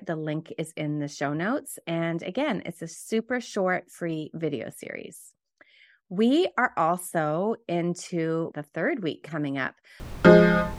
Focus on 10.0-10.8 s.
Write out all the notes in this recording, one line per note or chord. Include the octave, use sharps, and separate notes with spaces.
F3 G#3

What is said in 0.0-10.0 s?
The link is in the show notes. And again, it's a super short free video series. We are also into the third week coming up